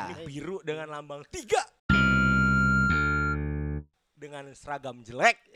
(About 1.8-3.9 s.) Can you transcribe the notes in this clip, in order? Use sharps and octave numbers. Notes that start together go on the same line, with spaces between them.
C2 B2 F6
D2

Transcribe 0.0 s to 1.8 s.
Ini biru dengan lambang tiga.